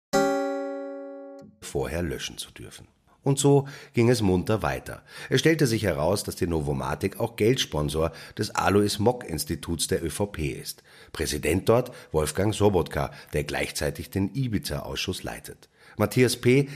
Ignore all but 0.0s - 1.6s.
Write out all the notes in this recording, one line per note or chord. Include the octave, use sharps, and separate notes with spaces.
C#4 G4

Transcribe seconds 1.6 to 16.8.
vorher löschen zu dürfen. Und so ging es munter weiter. Es stellte sich heraus, dass die Novomatic auch Geldsponsor des Alois Mock Instituts der ÖVP ist. Präsident dort Wolfgang Sobotka, der gleichzeitig den Ibiza-Ausschuss leitet. Matthias P.